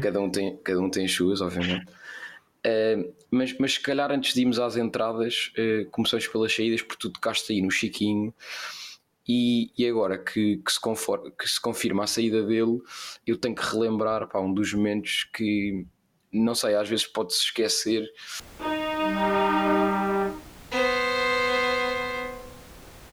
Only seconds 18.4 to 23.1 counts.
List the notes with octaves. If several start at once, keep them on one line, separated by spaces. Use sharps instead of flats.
D#4
G3
B3 C5